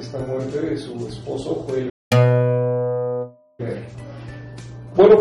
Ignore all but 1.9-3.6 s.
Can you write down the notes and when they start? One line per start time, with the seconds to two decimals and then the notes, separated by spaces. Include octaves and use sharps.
2.12 B2